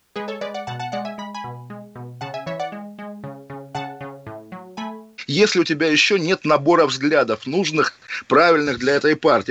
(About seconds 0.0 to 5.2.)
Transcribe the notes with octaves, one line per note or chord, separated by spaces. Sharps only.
G#3 G#4 B4
A4 C#5
G#3 B4 D5
D5 F#5
B2 F#5 A5
F#5 A5
G#3 D5 F#5
E5 G#5
G#3 B5
G#5 B5
B2
G#3
B2
C#3 F#5 A5
E5 G#5
E3 C#5 E5
D5 F#5
G#3
G#3
C#3
C#3
C#3 F#5 A5
C#3
A2
F#3
A3 G#5 B5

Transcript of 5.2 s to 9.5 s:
если у тебя еще нет набора взглядов, нужных, правильных для этой партии.